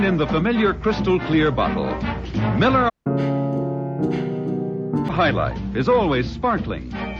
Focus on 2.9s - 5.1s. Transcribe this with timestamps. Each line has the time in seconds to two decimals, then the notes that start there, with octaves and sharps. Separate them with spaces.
3.06 C#3 F3 A3 C#4 F#4
3.52 F3 A3 C#4 F#4
3.99 B2 D#3 F#3 B3 D#4 G4
4.46 B2 F#3 B3 D#4 G4
4.93 A#2 D3